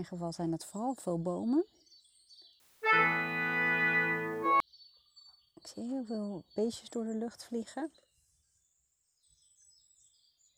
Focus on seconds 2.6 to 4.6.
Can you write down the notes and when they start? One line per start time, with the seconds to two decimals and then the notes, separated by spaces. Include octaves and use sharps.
2.84 A4
2.92 A2 E3 B3 B4
4.44 E3 C#5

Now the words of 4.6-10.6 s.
Ik zie heel veel beestjes door de lucht vliegen.